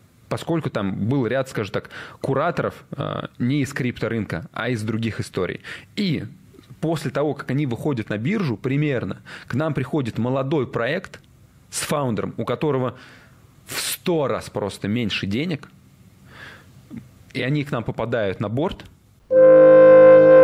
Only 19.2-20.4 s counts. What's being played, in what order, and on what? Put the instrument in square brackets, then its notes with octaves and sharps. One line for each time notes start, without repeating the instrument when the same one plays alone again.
[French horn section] G#2 D#3 C5